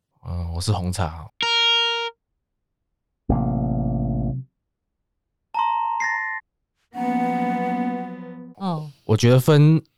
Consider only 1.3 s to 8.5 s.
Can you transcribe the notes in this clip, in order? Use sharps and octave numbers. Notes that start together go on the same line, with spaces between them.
A#4
A1 C3 F#3 A#3 C4
A5 A#5 C6
A6 A#6 C7
F3 F#3 A#3 B3 C#4 F#5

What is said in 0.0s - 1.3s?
嗯，我是红茶。